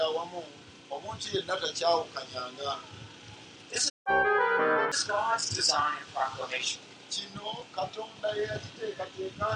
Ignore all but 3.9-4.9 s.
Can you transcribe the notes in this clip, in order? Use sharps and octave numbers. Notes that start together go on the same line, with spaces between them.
C2 C#5 G5
G#4
A#4 B4
D#3 G3 B3 C4
C#3 A4